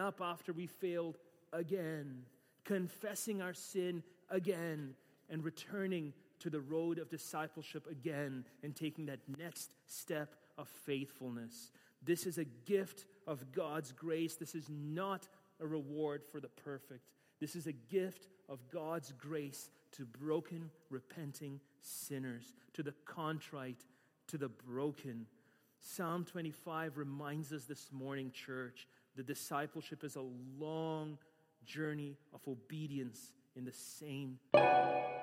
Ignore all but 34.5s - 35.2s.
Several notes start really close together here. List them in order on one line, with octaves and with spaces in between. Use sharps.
D5 G#5 B4 F#5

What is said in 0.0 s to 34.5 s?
up after we failed again, confessing our sin again, and returning to the road of discipleship again and taking that next step of faithfulness. This is a gift of God's grace. This is not a reward for the perfect. This is a gift of God's grace to broken, repenting sinners, to the contrite, to the broken. Psalm 25 reminds us this morning, church, that discipleship is a long journey of obedience in the same